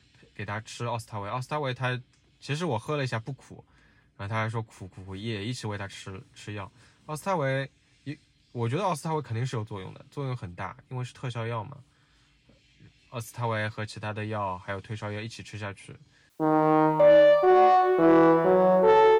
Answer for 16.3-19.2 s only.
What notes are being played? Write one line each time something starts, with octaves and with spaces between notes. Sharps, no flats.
D#3
D5
F#4
E3
F#3
A4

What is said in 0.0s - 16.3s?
给他吃奥司他韦。奥司他韦他其实我喝了一下不苦，然后他还说苦苦苦，也一起喂他吃吃药。奥司他韦一我觉得奥司他韦肯定是有作用的，作用很大，因为是特效药嘛。奥司他韦和其他的药还有退烧药一起吃下去，